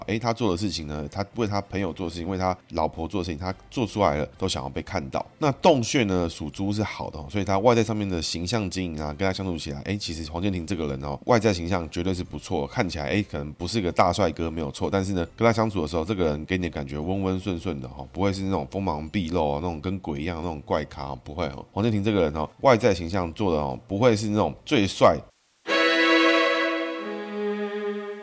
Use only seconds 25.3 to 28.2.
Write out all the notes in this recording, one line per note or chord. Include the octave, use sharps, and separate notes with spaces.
C4 E4 B4 C#5 E5
G#3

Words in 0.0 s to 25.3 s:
诶，他做的事情呢，他为他朋友做的事情，为他老婆做的事情，他做出来了，都想要被看到。那洞穴呢，属猪是好的，所以他外在上面的形象经营啊，跟他相处起来，哎，其实黄健庭这个人哦，外在形象绝对是不错，看起来哎，可能不是个大帅。哥没有错，但是呢，跟他相处的时候，这个人给你的感觉温温顺顺的哈，不会是那种锋芒毕露啊，那种跟鬼一样那种怪咖，不会哦。黄健庭这个人哦，外在形象做的哦，不会是那种最帅。